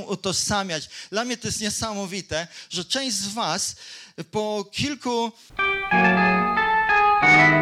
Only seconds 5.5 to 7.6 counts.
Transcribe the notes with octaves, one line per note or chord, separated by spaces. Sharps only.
G4 G5
A2 F#3 A#3 G#5
A5
G#4 G#5
A4 A5
G#4 G#5
G2 D#3 G#3 B3 F#4 F#5
D#5
E4 E5